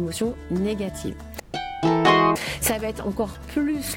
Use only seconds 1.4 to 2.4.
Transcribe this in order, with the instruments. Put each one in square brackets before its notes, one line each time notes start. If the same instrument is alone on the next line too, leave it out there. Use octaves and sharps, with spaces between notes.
[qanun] F#5 G5
E3 A4 A#4
[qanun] G#3 C5 [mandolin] F#4 D#5 C6